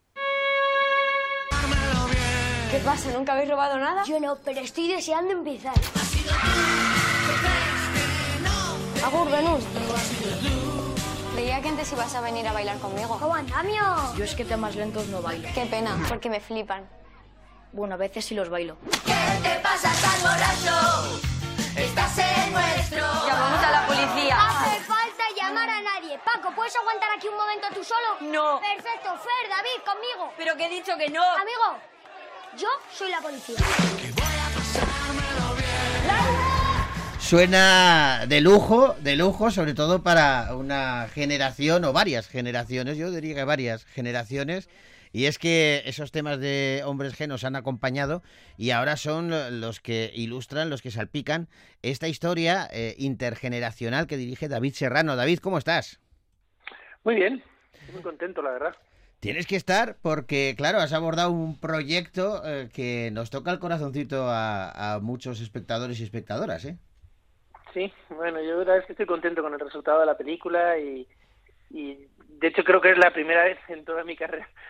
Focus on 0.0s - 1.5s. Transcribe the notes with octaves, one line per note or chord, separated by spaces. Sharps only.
C#5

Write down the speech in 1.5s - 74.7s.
¿Qué pasa? ¿Nunca habéis robado nada? Yo no, pero estoy deseando empezar. Agur, Venus. Veía que antes ibas a venir a bailar conmigo. ¿Cómo andamio? Yo es que temas lentos no bailo. Qué pena, porque me flipan. Bueno, a veces sí los bailo. ¿Qué te pasa tan borracho? Estás en nuestro. Llamamos a la policía. Hace falta llamar a nadie. Paco, ¿puedes aguantar aquí un momento tú solo? No. Perfecto, Fer, David, conmigo. Pero que he dicho que no. Amigo, yo soy la policía. Suena de lujo, de lujo, sobre todo para una generación o varias generaciones, yo diría que varias generaciones. Y es que esos temas de hombres G nos han acompañado y ahora son lo- los que ilustran, los que salpican esta historia eh, intergeneracional que dirige David Serrano. David, ¿cómo estás? Muy bien, muy contento, la verdad. Tienes que estar porque, claro, has abordado un proyecto eh, que nos toca el corazoncito a, a muchos espectadores y espectadoras, ¿eh? Sí, bueno, yo la verdad es que estoy contento con el resultado de la película y, y de hecho creo que es la primera vez en toda mi carrera